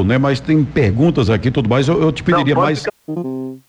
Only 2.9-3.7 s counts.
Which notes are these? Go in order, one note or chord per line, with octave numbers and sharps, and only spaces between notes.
D#3
F3
C3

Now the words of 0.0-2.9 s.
né? Mas tem perguntas aqui e tudo mais. Eu, eu, te pediria Não, mais.